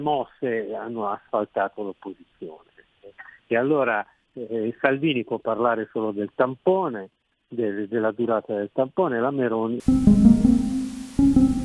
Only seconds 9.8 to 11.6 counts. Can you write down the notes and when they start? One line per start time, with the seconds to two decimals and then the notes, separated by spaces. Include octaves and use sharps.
9.88 C4
10.07 G#3
10.25 A#3
10.45 C4
11.19 C#4
11.36 C4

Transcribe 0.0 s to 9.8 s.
mosse hanno asfaltato l'opposizione. E allora eh, Salvini può parlare solo del tampone, de, della durata del tampone, la Meloni,